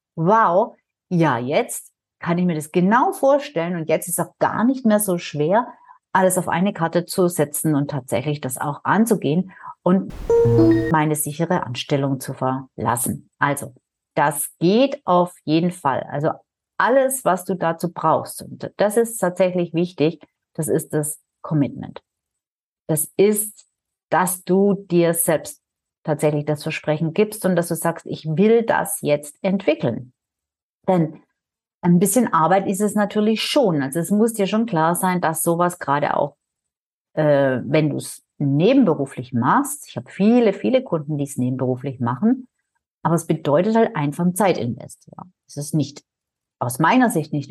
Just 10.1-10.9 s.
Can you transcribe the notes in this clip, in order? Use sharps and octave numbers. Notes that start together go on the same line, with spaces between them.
A#4
A#2
E4
A#6